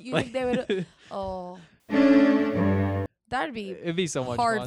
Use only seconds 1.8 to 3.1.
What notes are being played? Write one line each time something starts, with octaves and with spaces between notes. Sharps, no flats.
A3 C#4 D4
G2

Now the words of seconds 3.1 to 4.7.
that'd be It'd be so much hard fun.